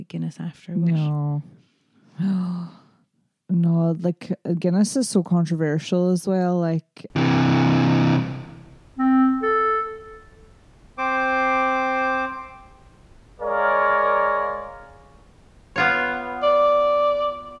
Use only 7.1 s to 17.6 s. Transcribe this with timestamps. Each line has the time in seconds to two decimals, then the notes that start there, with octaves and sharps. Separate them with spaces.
7.16 C3 E3
8.98 C4
9.42 A4
10.98 C4 C5 D6
13.41 G#3 G#4 A#4 C#5 D5 F5
15.76 B3 F4 C#5
16.43 D5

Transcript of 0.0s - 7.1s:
Guinness after. No. no, like uh, Guinness is so controversial as well. Like,